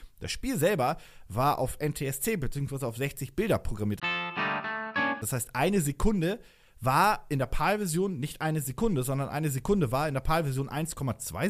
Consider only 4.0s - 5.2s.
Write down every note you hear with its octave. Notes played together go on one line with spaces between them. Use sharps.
F3 A4
D3 G3 A3 A#3 D#4
A3
A#3 C#4 D4 C#5